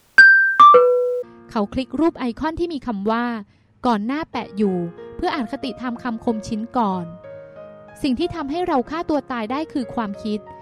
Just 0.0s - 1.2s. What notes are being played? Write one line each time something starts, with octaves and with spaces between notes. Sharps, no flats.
G6
D6
B4